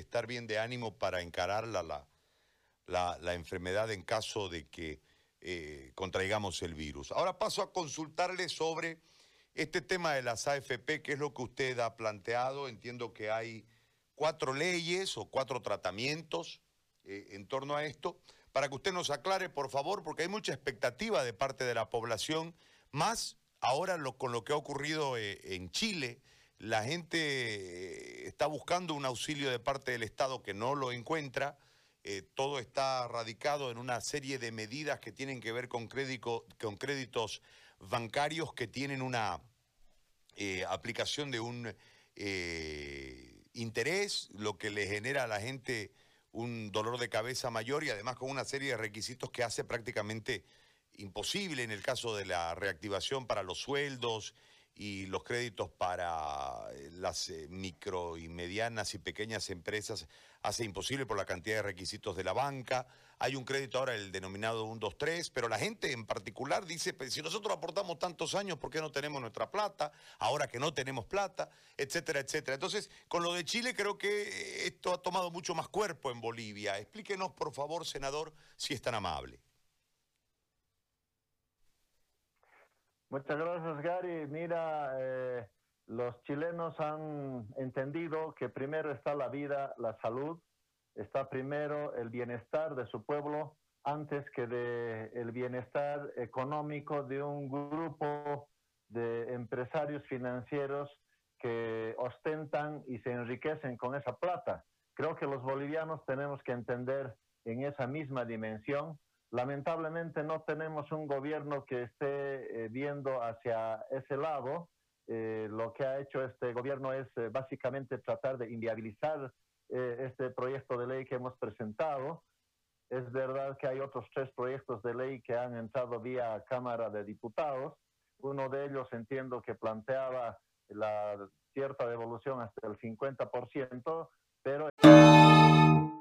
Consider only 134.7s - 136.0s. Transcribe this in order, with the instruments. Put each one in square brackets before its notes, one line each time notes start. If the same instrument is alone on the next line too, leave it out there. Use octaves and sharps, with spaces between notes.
[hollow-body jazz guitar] D#2 D5 [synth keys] D#4 [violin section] A4 D#6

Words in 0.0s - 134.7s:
estar bien de ánimo para encarar la, la, enfermedad en caso de que eh, contraigamos el virus. Ahora paso a consultarle sobre este tema de las AFP, que es lo que usted ha planteado. Entiendo que hay cuatro leyes o cuatro tratamientos eh, en torno a esto para que usted nos aclare, por favor, porque hay mucha expectativa de parte de la población, más ahora con lo que ha ocurrido eh, en Chile. La gente eh, está buscando un auxilio de parte del Estado que no lo encuentra. Eh, todo está radicado en una serie de medidas que tienen que ver con, con créditos bancarios que tienen una aplicación de un interés, lo que le genera a la gente un dolor de cabeza mayor y además con una serie de requisitos que hace prácticamente imposible en el caso de la reactivación para los sueldos y los créditos para eh, las eh, micro y medianas y pequeñas empresas hace imposible por la cantidad de requisitos de la banca. Hay un crédito ahora, el denominado 123, pero la gente en particular dice, pues, si nosotros aportamos tantos años, ¿por qué no tenemos nuestra plata? Ahora que no tenemos plata, etcétera, etcétera. Entonces, con lo de Chile creo que eh, esto ha tomado mucho más cuerpo en Bolivia. Explíquenos, por favor, senador, si es tan amable. Muchas gracias, Gary. Mira, eh, los chilenos han entendido que primero está la vida, la salud, está primero el bienestar de su pueblo antes que de el bienestar económico de un grupo de empresarios financieros que ostentan y se enriquecen con esa plata. Creo que los bolivianos tenemos que entender en esa misma dimensión Lamentablemente no tenemos un gobierno que esté eh, viendo hacia ese lado. Eh, lo que ha hecho este gobierno es eh, básicamente tratar de inviabilizar este proyecto de ley que hemos presentado. Es verdad que hay otros tres proyectos de ley que han entrado vía Cámara de Diputados. Uno de ellos entiendo que planteaba la cierta devolución hasta el 50%, pero